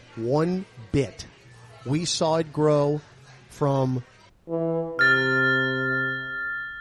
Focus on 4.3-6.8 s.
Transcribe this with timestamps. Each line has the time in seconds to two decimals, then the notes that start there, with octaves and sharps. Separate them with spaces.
4.48 E3
4.99 C3 F6 A6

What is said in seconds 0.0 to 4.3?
one bit. We saw it grow from